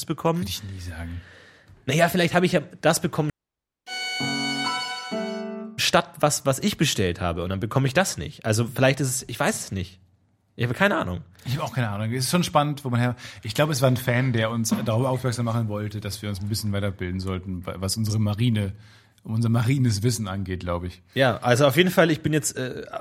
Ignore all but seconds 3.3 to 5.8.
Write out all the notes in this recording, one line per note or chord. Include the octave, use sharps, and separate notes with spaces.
F#5
C#3 A#3
B5 E6
G3 A3 E5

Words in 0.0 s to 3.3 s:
bekommen? ich nie sagen. Naja, vielleicht habe ich ja das bekommen